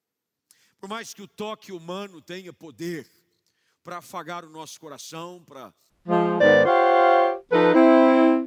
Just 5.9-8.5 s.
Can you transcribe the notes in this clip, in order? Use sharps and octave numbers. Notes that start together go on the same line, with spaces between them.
F3 G#3
G#2 D#3 B3 C5 D5
F4 G4 C5 C#5 F5 F#5
F3 D#4 A4 B4
C4 E4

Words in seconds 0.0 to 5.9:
Por mais que o toque humano tenha poder para afagar o nosso coração, para